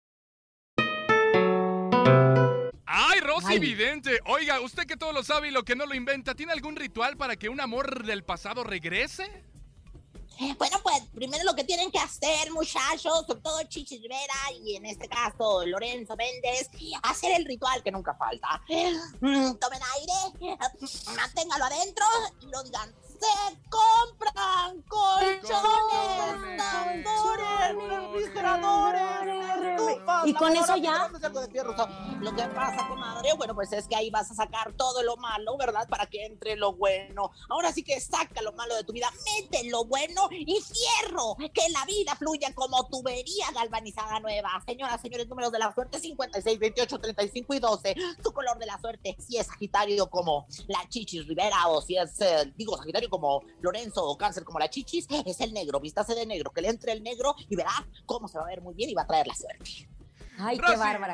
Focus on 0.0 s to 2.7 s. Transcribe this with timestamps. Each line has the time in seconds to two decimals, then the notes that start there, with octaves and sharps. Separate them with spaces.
0.78 D#5
1.09 A4
1.34 F#3
1.92 B3
2.05 C3
2.36 B4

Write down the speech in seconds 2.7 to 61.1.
Ay, Rosy Ay. Vidente. Oiga, usted que todo lo sabe y lo que no lo inventa, ¿tiene algún ritual para que un amor del pasado regrese? Bueno, pues primero lo que tienen que hacer, muchachos, sobre todo Chichis Rivera y en este caso Lorenzo Méndez, hacer el ritual que nunca falta. Mm, Tomen aire, manténgalo adentro y lo digan. Se compran colchones, tambores, refrigeradores, estufas, Y con eso ya. Lo que pasa, comadre, bueno, pues es que ahí vas a sacar todo lo malo, ¿verdad? Para que entre lo bueno. Ahora sí que saca lo malo de tu vida, mete lo bueno y fierro. Que la vida fluya como tubería galvanizada nueva. Señoras, señores, números de la suerte 56, 28, 35 y 12. Su color de la suerte, si es Sagitario como la Chichis Rivera o si es, eh, digo, Sagitario como Lorenzo o Cáncer como la Chichis, es el negro. Vístase de negro, que le entre el negro y verá cómo se va a ver muy bien y va a traer la suerte. Ay, Rosy qué bárbara.